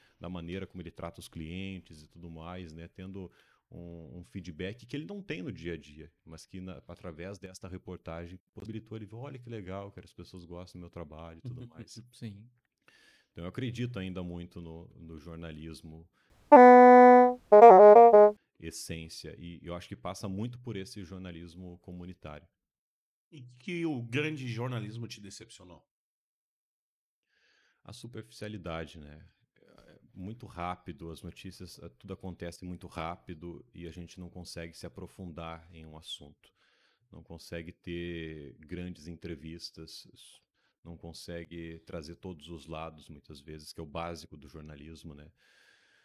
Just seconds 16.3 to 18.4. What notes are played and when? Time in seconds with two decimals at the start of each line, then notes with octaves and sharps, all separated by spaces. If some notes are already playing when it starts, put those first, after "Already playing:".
16.52 D4
16.56 B3
17.52 G#3
17.62 A#3
17.71 F#3
17.79 G#3
17.95 A#3
18.13 G#3